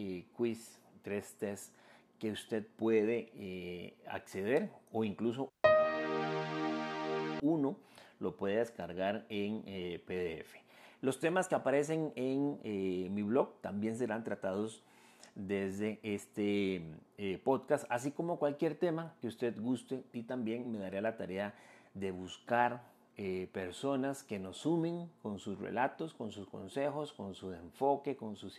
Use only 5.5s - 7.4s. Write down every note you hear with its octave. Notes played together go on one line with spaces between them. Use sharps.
D#3 A#3 D#4 G4 D#5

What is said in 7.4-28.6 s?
uno lo puede descargar en eh, PDF. Los temas que aparecen en eh, mi blog también serán tratados desde este podcast, así como cualquier tema que usted guste y también me daré la tarea de buscar personas que nos sumen con sus relatos, con sus consejos, con su enfoque, con sus